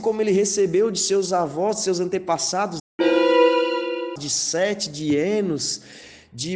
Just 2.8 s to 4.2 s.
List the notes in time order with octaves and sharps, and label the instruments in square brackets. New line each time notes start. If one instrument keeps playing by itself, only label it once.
[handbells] E4 F4 C5 [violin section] B4 F6